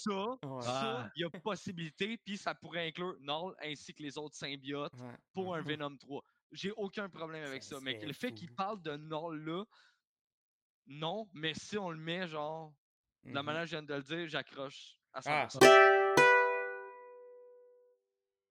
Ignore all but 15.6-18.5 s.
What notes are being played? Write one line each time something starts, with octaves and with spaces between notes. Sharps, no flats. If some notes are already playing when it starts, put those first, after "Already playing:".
G4 D5 E5
B4